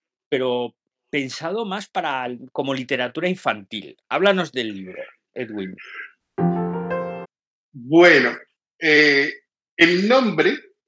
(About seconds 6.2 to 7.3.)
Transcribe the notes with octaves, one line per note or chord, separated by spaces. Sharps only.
F2 D3 F3 G4
A4
A#4
C5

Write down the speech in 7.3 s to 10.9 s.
Bueno, eh, el nombre,